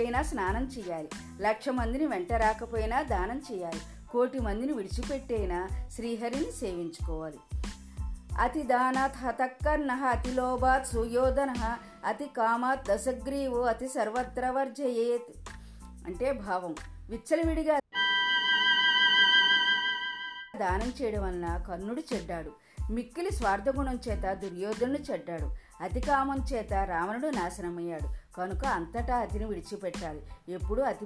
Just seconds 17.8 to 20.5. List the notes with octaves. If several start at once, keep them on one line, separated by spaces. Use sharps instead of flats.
B5 G6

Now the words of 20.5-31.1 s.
దానం చేయడం వలన కర్ణుడు చెడ్డాడు. మిక్కిలి స్వార్థగుణం చేత దుర్యోధనుడు చెడ్డాడు. అతికామం చేత రావణుడు నాశనమయ్యాడు. కనుక అంతటా అతిని విడిచిపెట్టాలి. ఎప్పుడూ అతి